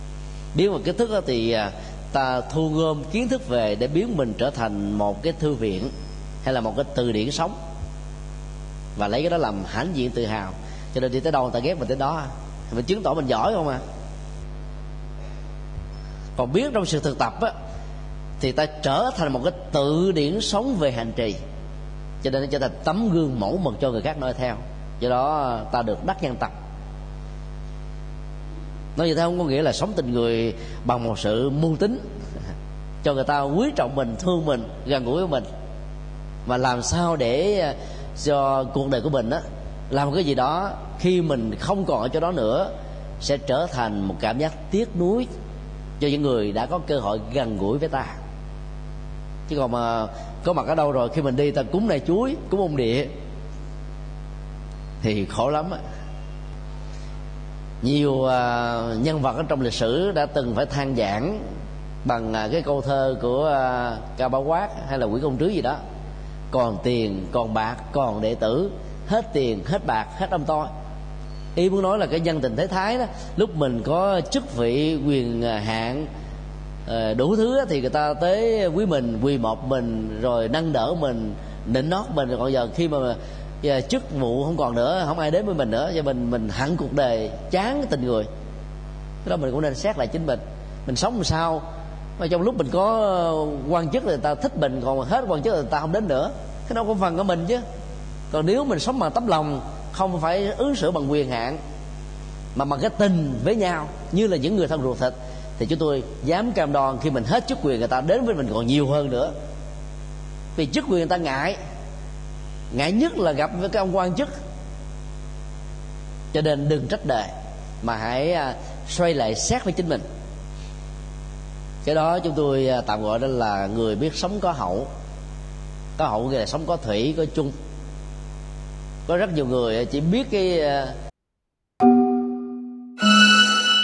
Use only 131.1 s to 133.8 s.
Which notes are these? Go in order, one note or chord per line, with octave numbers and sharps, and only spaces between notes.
B3 G4 F#5
G#3 E6 F#6